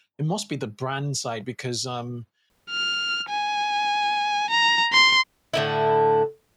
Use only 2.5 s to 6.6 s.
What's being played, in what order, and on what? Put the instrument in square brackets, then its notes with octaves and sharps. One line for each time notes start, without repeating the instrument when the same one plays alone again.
[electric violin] F6
G#5
A#5
C6
[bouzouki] A2 D3 E4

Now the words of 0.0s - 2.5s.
it must be the brand side because um